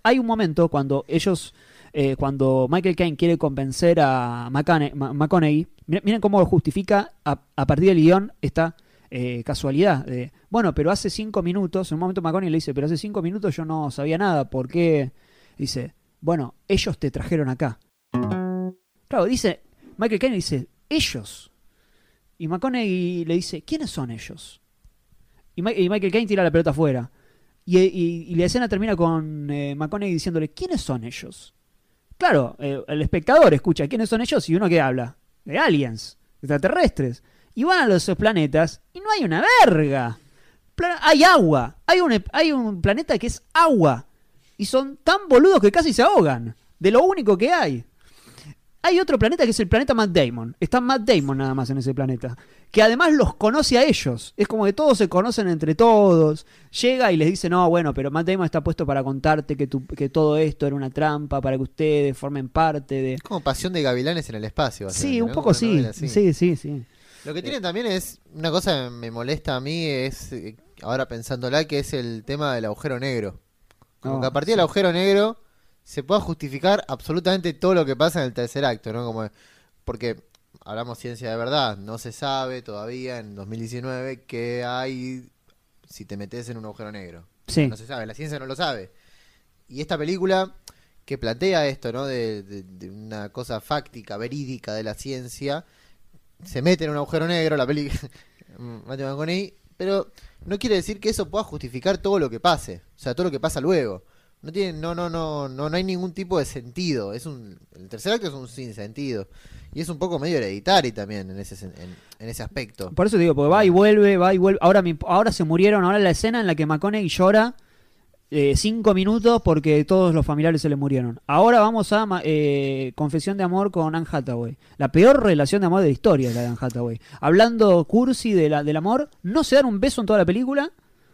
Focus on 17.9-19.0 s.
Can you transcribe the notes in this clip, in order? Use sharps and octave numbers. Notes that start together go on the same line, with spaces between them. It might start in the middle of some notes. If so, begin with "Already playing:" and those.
B2
G#2
F#3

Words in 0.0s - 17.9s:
Hay un momento cuando ellos, eh, cuando Michael Caine quiere convencer a McConaughey, miren, miren cómo lo justifica a, a partir del guion esta eh, casualidad. De, bueno, pero hace cinco minutos, en un momento McConaughey le dice, pero hace cinco minutos yo no sabía nada, ¿por qué? Dice, bueno, ellos te trajeron acá.